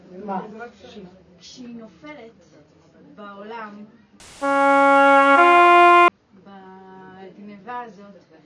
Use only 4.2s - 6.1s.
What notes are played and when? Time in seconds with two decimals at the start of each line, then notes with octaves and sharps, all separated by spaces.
4.43 C#4
5.37 F4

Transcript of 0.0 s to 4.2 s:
מה? כשהיא נופלת בעולם,